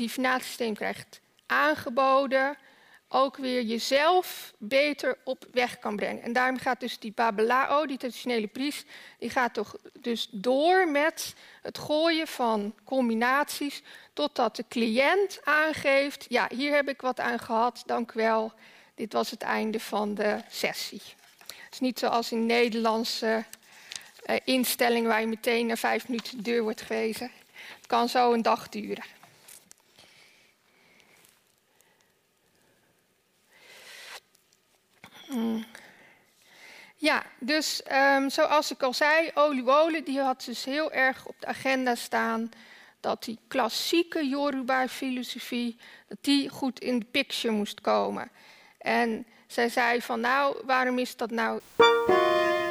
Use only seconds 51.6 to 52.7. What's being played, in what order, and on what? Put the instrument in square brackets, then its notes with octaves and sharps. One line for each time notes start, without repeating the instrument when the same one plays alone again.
[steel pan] A#4 D6
[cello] F4 D#5 [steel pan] F#4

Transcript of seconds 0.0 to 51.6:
divinatiesysteem krijgt aangeboden, ook weer jezelf beter op weg kan brengen. En daarom gaat dus die Babelao, die traditionele priest, die gaat toch dus door met het gooien van combinaties, totdat de cliënt aangeeft, ja, hier heb ik wat aan gehad, dank wel, dit was het einde van de sessie. Het is niet zoals in Nederlandse uh, instellingen waar je meteen na vijf minuten de deur wordt gewezen. Het kan zo een dag duren. Mm. Ja, dus um, zoals ik al zei, Oliwole die had dus heel erg op de agenda staan dat die klassieke Yoruba-filosofie dat die goed in de picture moest komen. En zij zei van nou, waarom is dat nou